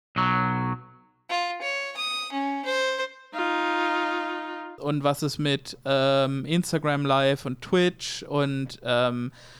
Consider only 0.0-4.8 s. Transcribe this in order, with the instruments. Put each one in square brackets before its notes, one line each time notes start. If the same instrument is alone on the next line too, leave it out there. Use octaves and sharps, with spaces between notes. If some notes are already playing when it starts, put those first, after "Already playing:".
[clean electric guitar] B1 F#3
[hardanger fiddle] F4
C#5
D#6
C#4
C5
[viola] D#4 F4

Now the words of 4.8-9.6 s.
Und was ist mit ähm, Instagram Live und Twitch und ähm,